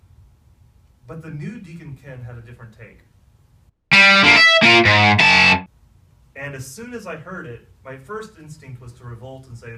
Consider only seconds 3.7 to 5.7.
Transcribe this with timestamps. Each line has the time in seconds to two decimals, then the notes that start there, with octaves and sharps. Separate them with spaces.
3.93 G3
4.24 D3 A#3
4.36 E5
4.63 A#3 F4
4.85 G#2
5.20 F#2 A5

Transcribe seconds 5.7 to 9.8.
And as soon as I heard it, my first instinct was to revolt and say,